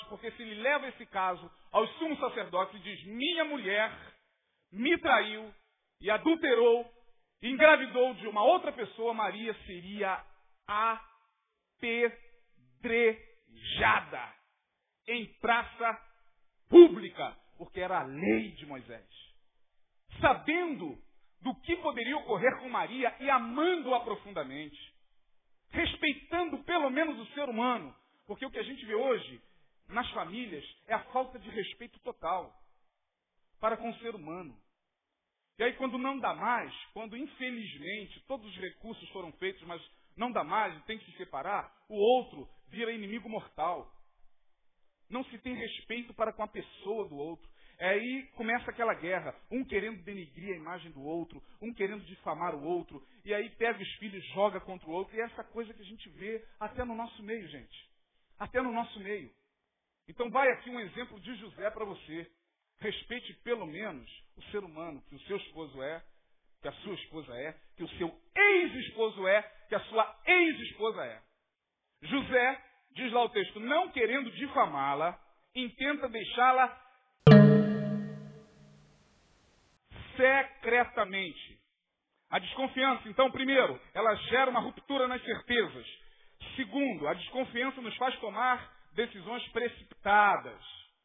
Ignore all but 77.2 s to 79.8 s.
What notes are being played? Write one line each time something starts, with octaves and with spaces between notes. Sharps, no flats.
D3 G#3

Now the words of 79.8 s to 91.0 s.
secretamente. A desconfiança, então, primeiro, ela gera uma ruptura nas certezas. Segundo, a desconfiança nos faz tomar decisões precipitadas.